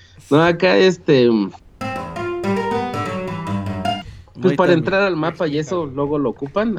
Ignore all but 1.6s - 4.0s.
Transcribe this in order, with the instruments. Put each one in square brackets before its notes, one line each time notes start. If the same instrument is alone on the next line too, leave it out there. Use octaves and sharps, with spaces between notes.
[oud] C4
E2
F4
G3
A#4
B3
D3
F#3
E3
G2
F#2
F5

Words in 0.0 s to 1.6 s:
No, acá este,